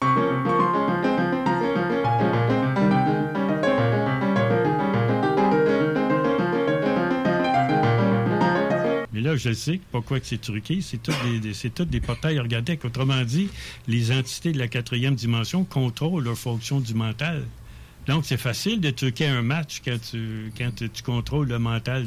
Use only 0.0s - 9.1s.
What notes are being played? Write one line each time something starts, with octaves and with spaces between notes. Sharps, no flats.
C3 C#6
F3 A#3 C#4
C3
F3 A#3 C#6
F3 C6
G#3 C#4
F3
G#3 C4
F3
C4
F3 A#5
A#3 C#4
F3
A#3 C#4
A#2 G#5
F3 G#3 C#4
A#2
G#3 C4
C3
G3
D#3
C3 G5
D#3 G#3
D#3
G3 C#4
D#3 D#5
G#3 C4 C#5
A#2
G#3 C#4
C3
G3 C#4
A#2 C#5
F3 A#3 A#4
D#3 G#4
G3 C#4
A#2
G#3 C4
D#3 G4
G3 C4 G#4
D#3 A#4
G#3 C#4
D#3
G#3 C4
D#3 C5
A#3 C#4
F3
A#3 C#4
D#3 C#5
G#3 C4
F3
C4
F3 D#5
C4
G5
C3 F5
D#3 G#3 G5
A#2
G3 A#3 C#4
A#2
F3 G#3
F3 A#5
G#3 C#4 C#5
F3 D#5
A#3 C#4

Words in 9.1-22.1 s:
Mais là, je sais pourquoi que c'est truqué, c'est tout des, des- c'est tout des portails organiques. Autrement dit, les entités de la quatrième dimension contrôlent leur fonction du mental. Donc, c'est facile de truquer un match quand tu, quand tu, tu contrôles le mental